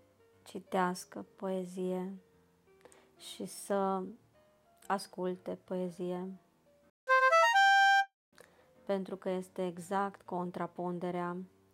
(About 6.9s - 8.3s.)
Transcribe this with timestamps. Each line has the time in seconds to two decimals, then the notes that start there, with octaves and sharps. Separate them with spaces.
7.09 C5
7.20 C5
7.31 E5
7.43 A#5
7.54 G5